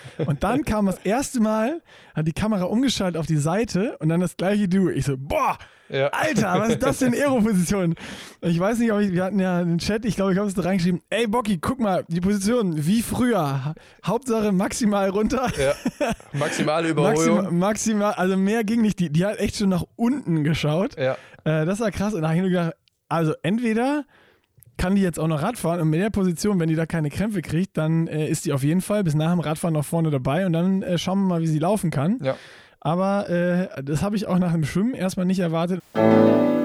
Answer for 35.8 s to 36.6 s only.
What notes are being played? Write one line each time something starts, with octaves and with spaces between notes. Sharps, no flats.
A2 E3 G3
B3 D4
B3 D4